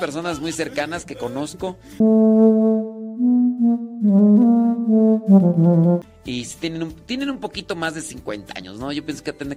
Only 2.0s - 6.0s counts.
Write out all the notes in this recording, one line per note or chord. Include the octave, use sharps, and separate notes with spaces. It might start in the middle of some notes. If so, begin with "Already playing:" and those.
Already playing: A3
B3
A#3
G#3
G3
G#3
B3
A#3
A3
G3
F3
E3
F3
E3
F3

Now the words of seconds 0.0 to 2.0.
personas muy cercanas que conozco